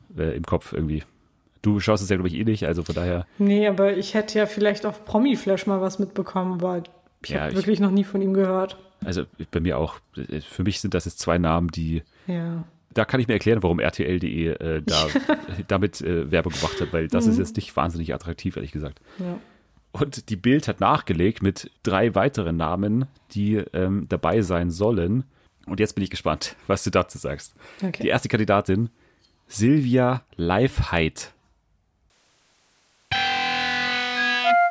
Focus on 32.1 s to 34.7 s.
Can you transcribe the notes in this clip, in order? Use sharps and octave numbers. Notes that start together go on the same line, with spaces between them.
B3 G5
G#6
F5